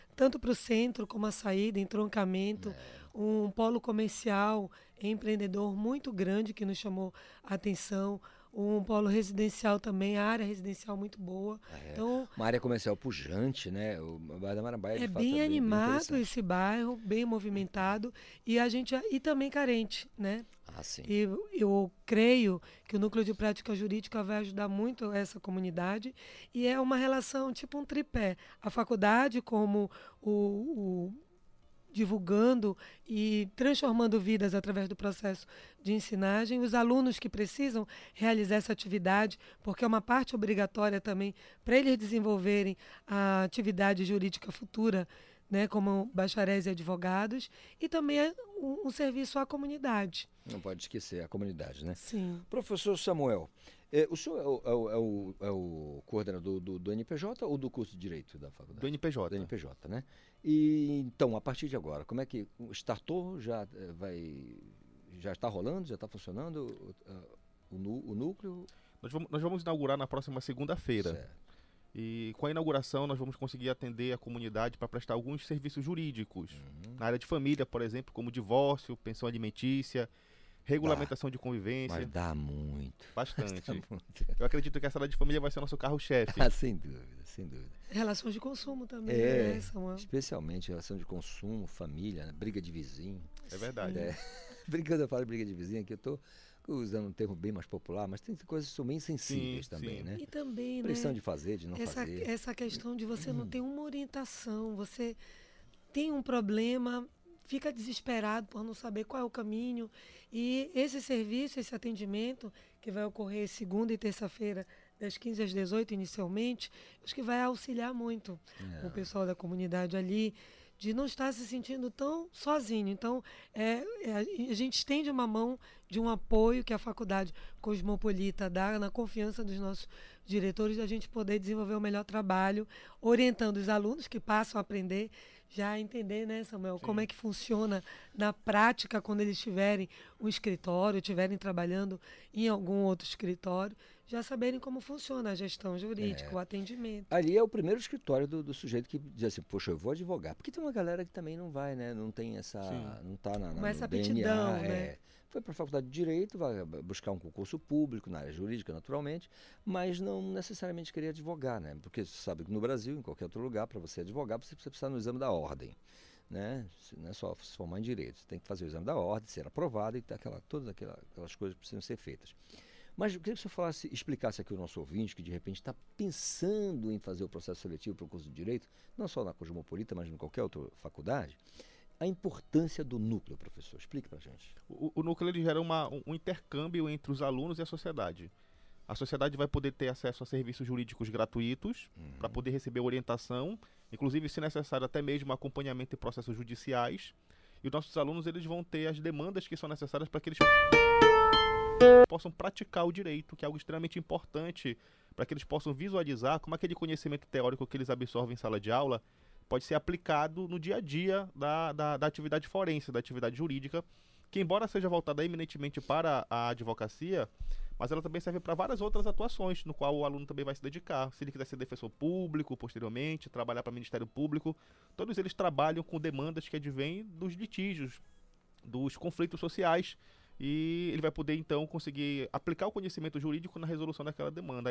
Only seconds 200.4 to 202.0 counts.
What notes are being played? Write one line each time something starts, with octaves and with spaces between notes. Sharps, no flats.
D5
A#4
A4
C6
B3